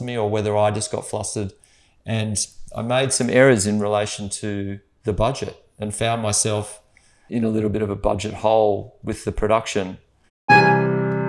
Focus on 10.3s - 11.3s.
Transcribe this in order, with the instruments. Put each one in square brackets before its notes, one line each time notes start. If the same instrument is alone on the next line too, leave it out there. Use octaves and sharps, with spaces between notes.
[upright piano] C3 E3 G3 [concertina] G#5